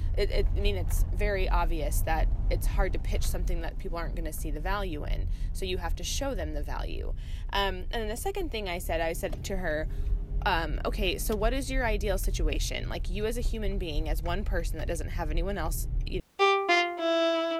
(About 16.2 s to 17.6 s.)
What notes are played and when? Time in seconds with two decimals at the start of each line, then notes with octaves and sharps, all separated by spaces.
16.39 G4
16.69 F4
16.99 E4